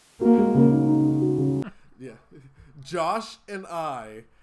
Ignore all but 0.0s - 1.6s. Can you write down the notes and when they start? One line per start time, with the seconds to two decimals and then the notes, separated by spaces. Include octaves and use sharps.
0.21 A#3 F#4
0.38 G#3
0.54 C#3
0.71 D#4
0.88 D#4
1.05 D#4
1.22 F#4
1.38 C#3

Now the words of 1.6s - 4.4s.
yeah, Josh and I